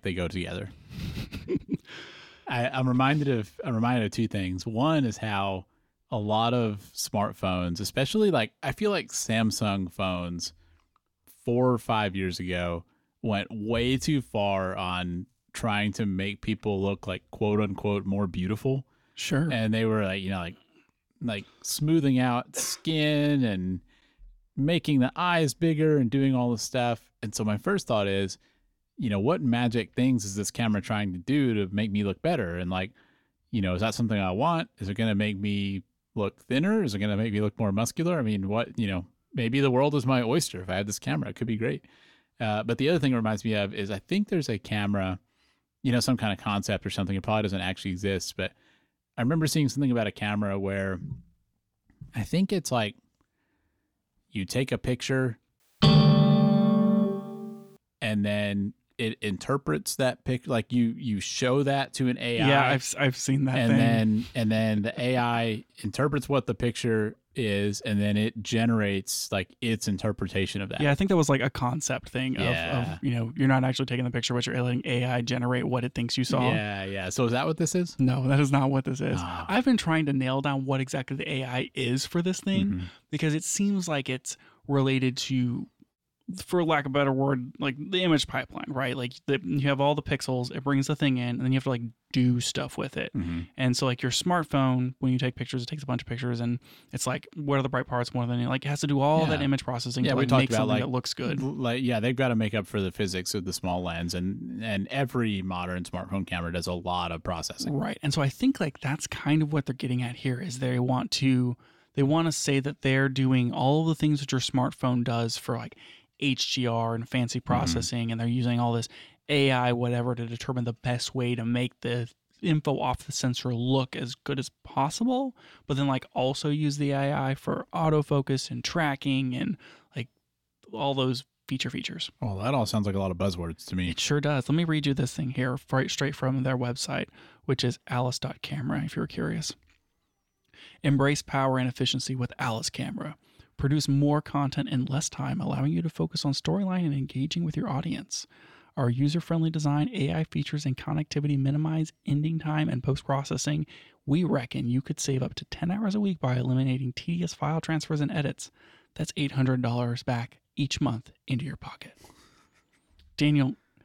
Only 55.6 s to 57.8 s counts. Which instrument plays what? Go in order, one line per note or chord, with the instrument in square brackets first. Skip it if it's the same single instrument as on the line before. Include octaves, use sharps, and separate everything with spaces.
[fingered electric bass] D3 D#3 [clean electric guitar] G3 A3